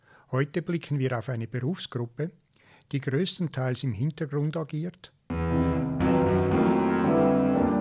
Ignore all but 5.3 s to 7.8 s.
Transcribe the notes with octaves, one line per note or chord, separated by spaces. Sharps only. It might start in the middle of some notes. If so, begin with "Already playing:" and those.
Already playing: E2
C2 C3 D#3
F2 D#3 F#3 B3 D#4
F#2
F2 A2 F#3 A#3
D3 G3 B3 E4
A#2 G3 A#3 D4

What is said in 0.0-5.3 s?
Heute blicken wir auf eine Berufsgruppe, die größtenteils im Hintergrund agiert,